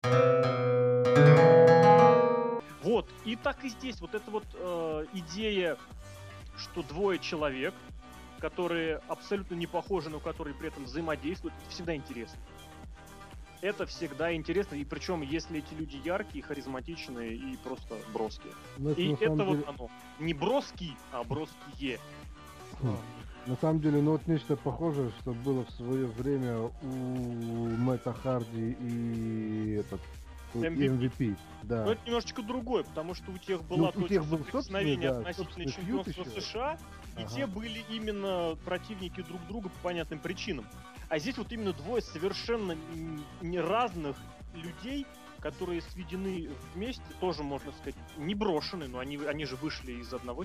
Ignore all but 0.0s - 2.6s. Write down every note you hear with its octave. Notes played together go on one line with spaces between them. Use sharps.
B2
C3
B2
B2
D3
D#3
E3
E3
G#3
A#3